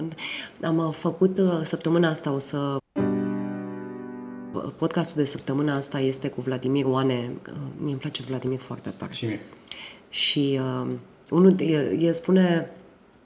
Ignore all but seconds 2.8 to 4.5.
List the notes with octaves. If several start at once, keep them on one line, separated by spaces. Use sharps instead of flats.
B2 G3 D4